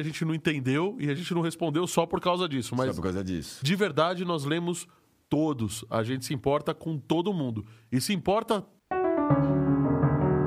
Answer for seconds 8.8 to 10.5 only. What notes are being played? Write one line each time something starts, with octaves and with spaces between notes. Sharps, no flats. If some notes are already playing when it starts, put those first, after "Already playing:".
F#4
E4
D4
D2 C#4
F#3
C#3
E1
D2
F#3